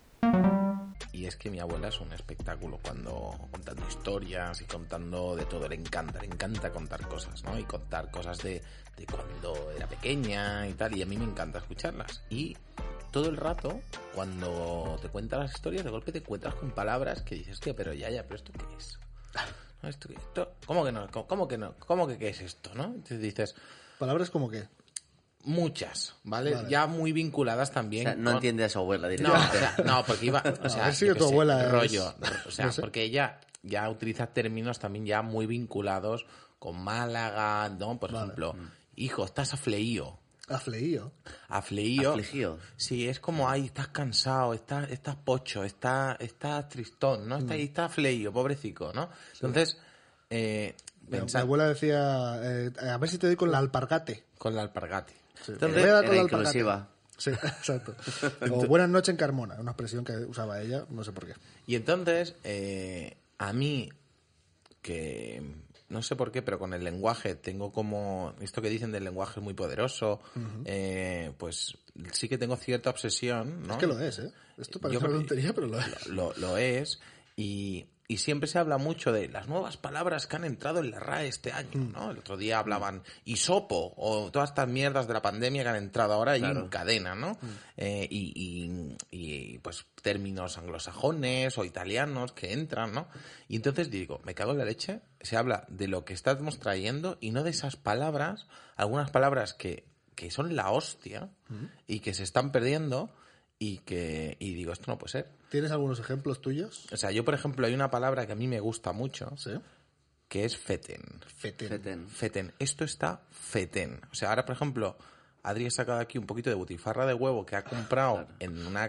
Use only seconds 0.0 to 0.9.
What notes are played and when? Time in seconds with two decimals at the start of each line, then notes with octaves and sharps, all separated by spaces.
0.23 A#3
0.33 F#3
0.44 G3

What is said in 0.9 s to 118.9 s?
y es que mi abuela es un espectáculo cuando contando historias y contando de todo. Le encanta, le encanta contar cosas, ¿no? Y contar cosas de, de cuando era pequeña y tal. Y a mí me encanta escucharlas. Y todo el rato, cuando te cuenta las historias, de golpe te encuentras con palabras que dices, tío, pero ya, ya, pero ¿esto qué es? ¿Esto, qué- esto, ¿Cómo que no? ¿Cómo, que no? ¿Cómo que qué es esto, no? Entonces dices, Palabras como que... Muchas, ¿vale? Vale. Ya muy vinculadas O también. sea, no con- entiende a su abuela No, o directamente. sea, no, porque iba. O sea, ver si yo tu qué sé, abuela es- rollo. O sea, no sé. porque ella ya utiliza términos también ya muy vinculados con Málaga, ¿no? Por Vale. ejemplo, hijo, estás afleído. Afleío. Afleído. Afligido. Sí, es como, ay, estás cansado, estás, estás pocho, estás, estás tristón, ¿no? Mm. Estás, estás afleído, pobrecico, ¿no? Entonces, eh, Mi, abuela decía, eh, a ver si te doy con la alpargate. con la alpargate. Sí. Entonces, Te voy a dar con era la inclusiva. Sí, exacto. O buenas noches en Carmona, una expresión que usaba ella, no sé por qué. Y entonces, eh, a mí, que no sé por qué, pero con el lenguaje tengo como, esto que dicen del lenguaje es muy poderoso, eh, pues sí que tengo cierta obsesión, ¿no? Es que lo es, ¿eh? Esto parece Yo una tontería, pero lo es. Lo, lo es, y, y siempre se habla mucho de las nuevas palabras que han entrado en la RAE este año, Mm. ¿no? El otro día hablaban isopo, o todas estas mierdas de la pandemia que han entrado ahora y Claro. en cadena, ¿no? Mm. Eh, y, y, y, pues términos anglosajones o italianos que entran, ¿no? Y entonces digo, me cago en la leche, se habla de lo que estamos trayendo y no de esas palabras, algunas palabras que, que son la hostia Mm. y que se están perdiendo y que, y digo, esto no puede ser. ¿Tienes algunos ejemplos tuyos? O sea, yo, por ejemplo, hay una palabra que a mí me gusta mucho, Sí. que es feten. Feten. Feten. Feten. Esto está feten. O sea, ahora, por ejemplo, Adri ha sacado aquí un poquito de butifarra de huevo que ha comprado en una